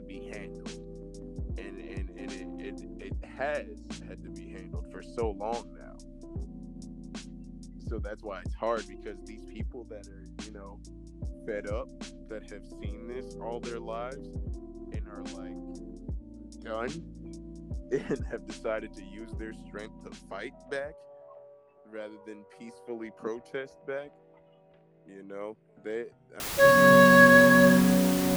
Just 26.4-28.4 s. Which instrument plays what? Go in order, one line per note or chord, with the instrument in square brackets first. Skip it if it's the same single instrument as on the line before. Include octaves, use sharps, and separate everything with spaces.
[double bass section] C#3 F#3 B3 [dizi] C#5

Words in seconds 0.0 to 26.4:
be handled. And and, and it, it, it has had to be handled for so long now. So that's why it's hard because these people that are you know fed up that have seen this all their lives and are like done and have decided to use their strength to fight back rather than peacefully protest back you know they i